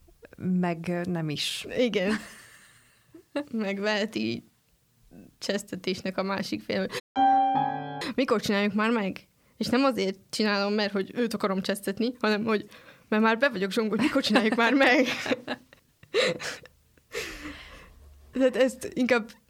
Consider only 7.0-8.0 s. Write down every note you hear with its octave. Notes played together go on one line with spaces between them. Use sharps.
C#4 G5
D3 G#5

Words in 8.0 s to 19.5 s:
Mikor csináljuk már meg? És nem azért csinálom, mert hogy őt akarom csesztetni, hanem hogy mert már be vagyok zsongó, hogy mikor csináljuk már meg. Tehát ezt inkább